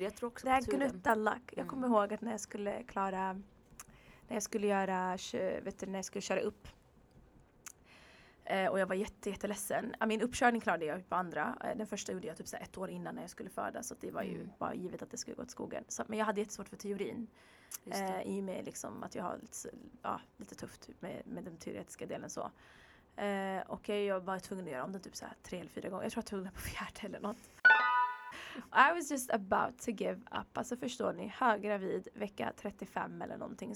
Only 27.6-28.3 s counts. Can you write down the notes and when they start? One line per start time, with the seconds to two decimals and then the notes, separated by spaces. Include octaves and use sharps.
27.65 F#6
27.70 A5
27.75 D#6
27.80 B5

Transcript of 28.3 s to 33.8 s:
I was just about to give up. Alltså förstår ni, höggravid vecka 35 eller någonting.